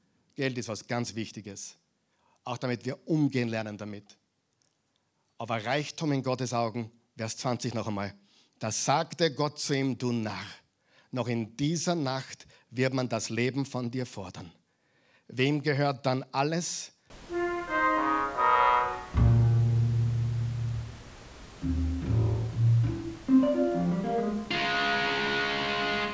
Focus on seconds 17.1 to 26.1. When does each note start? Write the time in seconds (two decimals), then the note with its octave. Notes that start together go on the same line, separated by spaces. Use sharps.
17.29 F4
17.68 D#4 C5 C6
17.96 C#3
18.36 B2 A#4 C#5 D#6
19.14 D2 A#2
21.62 D#2 C4
22.02 E1 A1
22.53 A#2
22.83 D4 E4
23.28 C4
23.43 D5
23.54 F4
23.74 F2
23.91 G3
24.04 A#3
24.18 G#3
24.51 G#3 F4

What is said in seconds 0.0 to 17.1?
Geld ist was ganz Wichtiges, auch damit wir umgehen lernen damit. Aber Reichtum in Gottes Augen, Vers 20 noch einmal, da sagte Gott zu ihm, du Narr, noch in dieser Nacht wird man das Leben von dir fordern. Wem gehört dann alles,